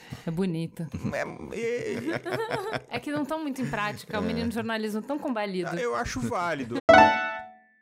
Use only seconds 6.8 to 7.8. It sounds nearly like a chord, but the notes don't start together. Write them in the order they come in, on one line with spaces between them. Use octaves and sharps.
E5 F#5 A5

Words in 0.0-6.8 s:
É bonito. É, é... é que não estão muito em prática, o menino de jornalismo tão combalido. Eu acho válido.